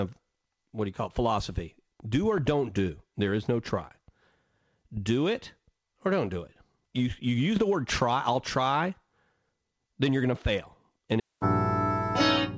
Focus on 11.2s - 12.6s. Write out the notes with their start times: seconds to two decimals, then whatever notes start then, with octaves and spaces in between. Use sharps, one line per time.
11.42 A#1 G2 E4 F#4 A4
12.15 B3 C#4 D#4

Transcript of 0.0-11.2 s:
of what do you call it philosophy. Do or don't do. There is no try. Do it or don't do it. You you use the word try. I'll try. Then you're going to fail, and